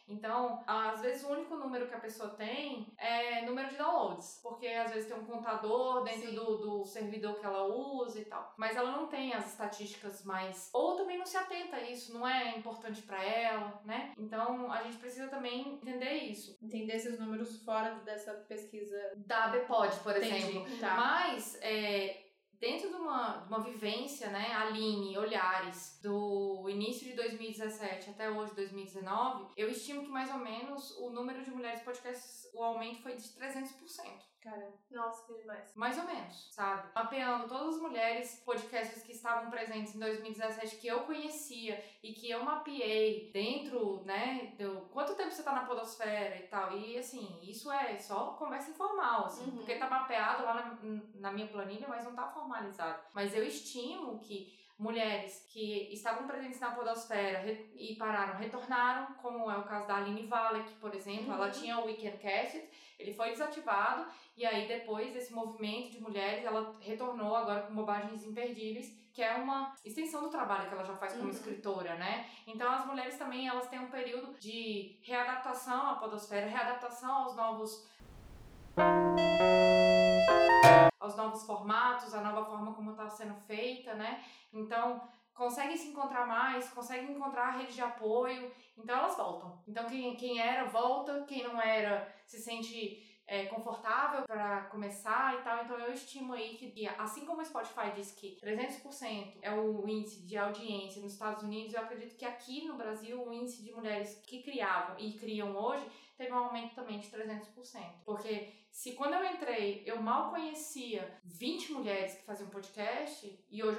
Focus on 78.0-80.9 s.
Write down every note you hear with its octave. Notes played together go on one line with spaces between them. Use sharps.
F3 D#4 F4
E5
F#3
F4 G#4 C5
A#5
C#3 E3 D#4